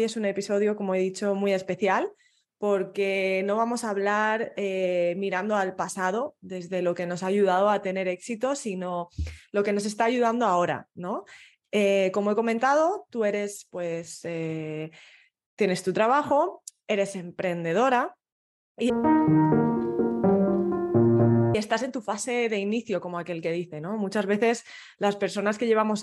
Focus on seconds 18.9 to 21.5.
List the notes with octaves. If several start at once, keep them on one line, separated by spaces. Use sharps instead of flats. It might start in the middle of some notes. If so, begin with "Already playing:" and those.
Already playing: A#3
D#4
D#3
A#3
F4
A#3
G3
F4
F4
A#2
A#2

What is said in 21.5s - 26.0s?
estás en tu fase de inicio, como aquel que dice, ¿no? Muchas veces las personas que llevamos